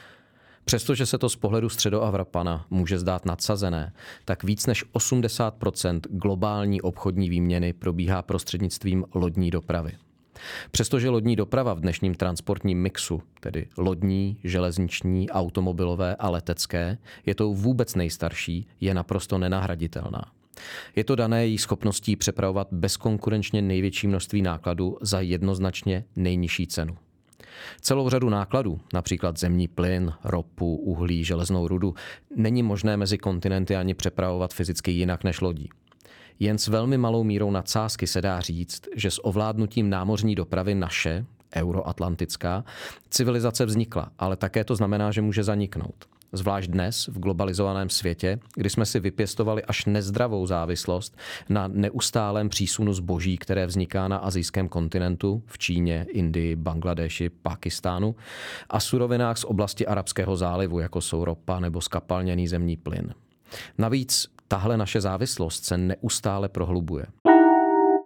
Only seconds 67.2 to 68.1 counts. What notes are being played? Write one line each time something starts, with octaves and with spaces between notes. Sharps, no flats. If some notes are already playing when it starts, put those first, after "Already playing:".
D#4 E4 G4 F#5 A#5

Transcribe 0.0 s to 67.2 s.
Přestože se to z pohledu středoavrapana může zdát nadsazené, tak víc než 80% globální obchodní výměny probíhá prostřednictvím lodní dopravy. Přestože lodní doprava v dnešním transportním mixu, tedy lodní, železniční, automobilové a letecké, je tou vůbec nejstarší, je naprosto nenahraditelná. Je to dané její schopností přepravovat bezkonkurenčně největší množství nákladů za jednoznačně nejnižší cenu. Celou řadu nákladů, například zemní plyn, ropu, uhlí, železnou rudu, není možné mezi kontinenty ani přepravovat fyzicky jinak než lodí. Jen s velmi malou mírou nadsázky se dá říct, že s ovládnutím námořní dopravy naše, euroatlantická, civilizace vznikla, ale také to znamená, že může zaniknout. Zvlášť dnes v globalizovaném světě, kdy jsme si vypěstovali až nezdravou závislost na neustálém přísunu zboží, které vzniká na azijském kontinentu, v Číně, Indii, Bangladeši, Pakistánu a surovinách z oblasti Arabského zálivu, jako jsou ropa nebo skapalněný zemní plyn. Navíc tahle naše závislost se neustále prohlubuje.